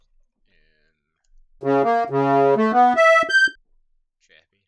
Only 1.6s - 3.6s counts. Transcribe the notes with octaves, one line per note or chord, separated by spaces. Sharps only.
C#3
A#3
C#3
A3
B3
E5
G6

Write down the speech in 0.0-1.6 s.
and